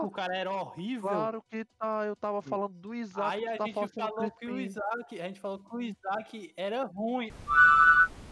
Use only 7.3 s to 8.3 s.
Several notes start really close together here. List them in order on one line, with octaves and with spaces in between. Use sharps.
D6 E6 F#6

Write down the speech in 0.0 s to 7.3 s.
que o cara era horrível. Claro que tá, eu tava falando do Isaac, Aí tu a tá gente falou que o. Isaac, a gente falou que o Isaac era ruim.